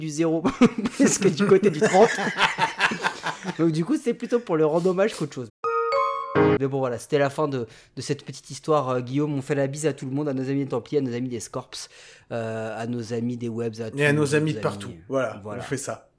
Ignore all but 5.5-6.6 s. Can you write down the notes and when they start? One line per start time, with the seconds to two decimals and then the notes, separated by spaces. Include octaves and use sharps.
5.64 A#4 D#6
5.92 C#5 C6 C#6
6.35 G2 C3 D#3 G#4